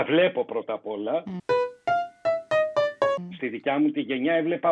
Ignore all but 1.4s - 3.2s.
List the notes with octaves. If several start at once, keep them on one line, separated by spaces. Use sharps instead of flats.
B4
F5
E5
D#5
D5
C#5